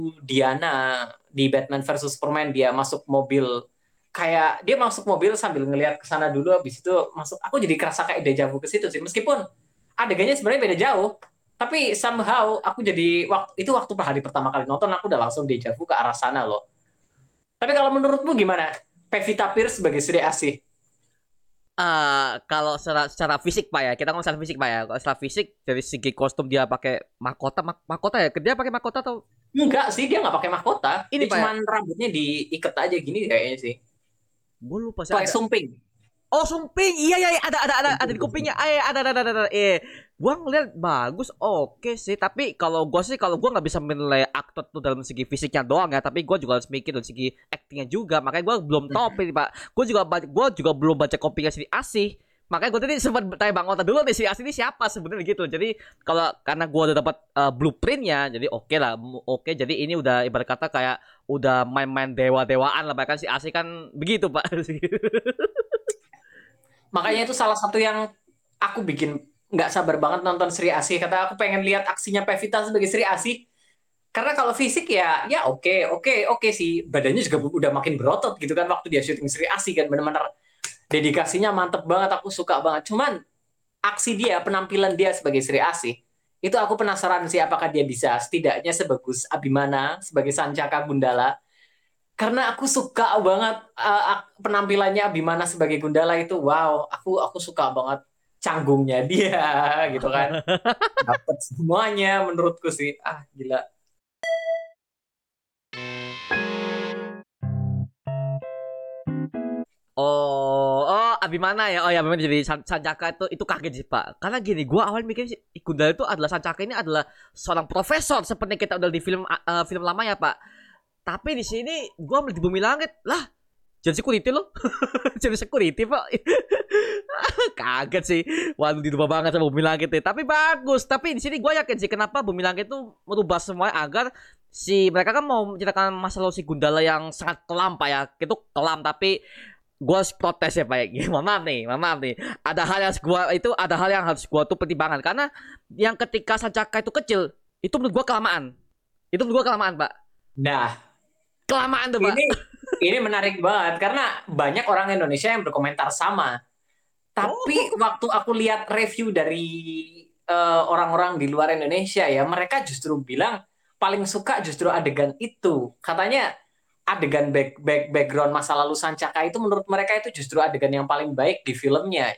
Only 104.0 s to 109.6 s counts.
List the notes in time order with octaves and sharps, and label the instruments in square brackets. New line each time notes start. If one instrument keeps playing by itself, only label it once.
[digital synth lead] E5
[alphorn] B2 [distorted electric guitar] A4 C5
[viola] F#3 G#3 [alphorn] A#4 [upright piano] G#6 D#7
[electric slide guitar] G2 C3
C#3 E5 A#5
C5 E5
D#3 C4 D4 F#4
A#3 B3 E4 G#4 B4 E5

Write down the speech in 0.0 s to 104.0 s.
Diana di Batman versus Superman dia masuk mobil kayak dia masuk mobil sambil ngelihat ke sana dulu habis itu masuk aku jadi kerasa kayak deja vu ke situ sih meskipun adegannya sebenarnya beda jauh tapi somehow aku jadi waktu itu waktu hari pertama kali nonton aku udah langsung deja vu ke arah sana loh tapi kalau menurutmu gimana Pevita Pierce sebagai Sri Asih? Eh, kalau secara, secara fisik pak ya, kita ngomong secara fisik pak ya. Kalau secara fisik dari segi kostum dia pakai mahkota, mak- mahkota ya. Dia pakai mahkota atau? Enggak sih, dia nggak pakai mahkota. Ini, Pak, ya? cuman rambutnya diikat aja gini kayaknya sih. Gue lupa sih. Pakai sumping. Oh sumping, iya iya iya, ada ada ada ada di kupingnya, iya, ada ada ada ada. Eh, gua ngeliat bagus, oke sih. Tapi kalau gua sih kalau gua nggak bisa menilai aktor tuh dalam segi fisiknya doang ya, tapi gua juga harus mikir dari segi actingnya juga. Makanya gua belum tahu pilih pak. Gua juga gua juga belum baca kopinya si Asih. Makanya gua tadi sempat tanya Bang Ota dulu nih si Asih ini siapa sebenarnya gitu. Jadi kalau karena gua udah dapat uh, blueprintnya, jadi oke lah, mu- oke. Jadi ini udah ibarat kata kayak udah main-main dewa-dewaan lah. Bahkan si Asih kan begitu pak. Makanya itu salah satu yang aku bikin nggak sabar banget nonton Sri Asih. Kata aku pengen lihat aksinya Pevita sebagai Sri Asih. Karena kalau fisik ya, ya oke, oke, oke sih. Badannya juga udah makin berotot gitu kan waktu dia syuting Sri Asih kan bener-bener dedikasinya mantep banget. Aku suka banget. Cuman aksi dia, penampilan dia sebagai Sri Asih itu aku penasaran sih apakah dia bisa setidaknya sebagus Abimana sebagai Sancaka Gundala karena aku suka banget uh, penampilannya Abimana sebagai Gundala itu wow aku aku suka banget canggungnya dia gitu kan dapat semuanya menurutku sih ah gila